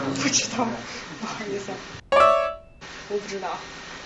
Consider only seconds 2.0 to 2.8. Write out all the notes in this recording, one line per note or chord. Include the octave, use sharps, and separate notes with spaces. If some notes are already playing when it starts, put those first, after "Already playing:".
C#5 D5 E5